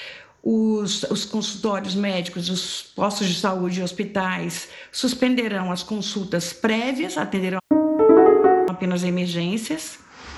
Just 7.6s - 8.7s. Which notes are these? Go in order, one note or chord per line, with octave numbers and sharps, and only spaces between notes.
D#4
A4
E4
F#4
G#4
F#4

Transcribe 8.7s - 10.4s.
apenas emergências.